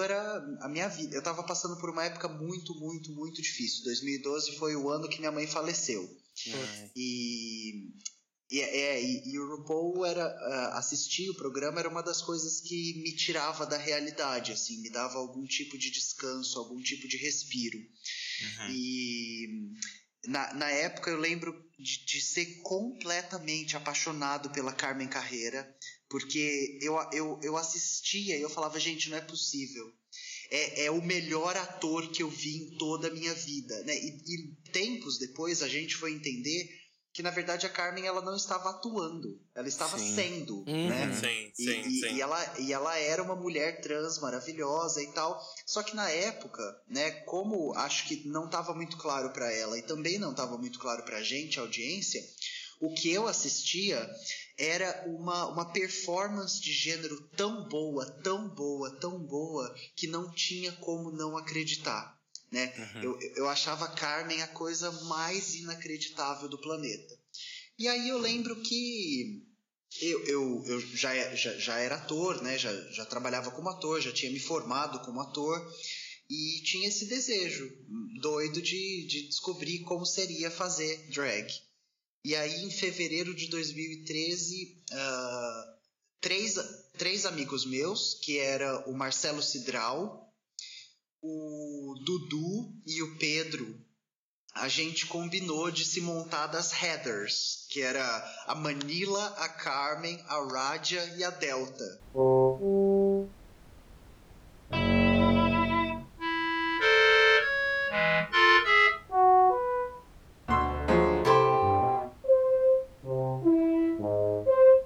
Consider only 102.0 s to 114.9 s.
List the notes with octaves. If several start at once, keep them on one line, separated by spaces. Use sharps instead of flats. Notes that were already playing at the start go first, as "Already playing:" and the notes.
C3
G3
F#1 E4
E4
A4 A#4 C5 D5
C#5
E3 G#3
F4 A4 A#4 C6 F#6 A6
G#4 E5 E6
F#4
B4
D2 B2 C6 E6
F3 F#3 G#3
C3 E4 G4 A4 C5
G2
B2
C5
C3
E4
G#2
C5